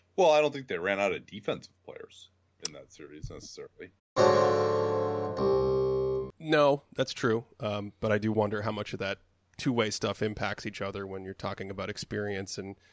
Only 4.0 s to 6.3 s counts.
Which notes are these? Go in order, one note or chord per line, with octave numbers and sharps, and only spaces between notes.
G#2 D3 F3 F#3
C2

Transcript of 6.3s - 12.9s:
No, that's true. Um, but I do wonder how much of that two way stuff impacts each other when you're talking about experience and